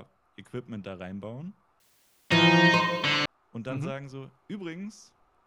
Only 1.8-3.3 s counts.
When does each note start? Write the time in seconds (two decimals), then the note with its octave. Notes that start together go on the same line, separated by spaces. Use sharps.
2.32 E3 F3 D#4
2.74 C5
3.04 D3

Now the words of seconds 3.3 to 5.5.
und dann mhm. sagen so, übrigens,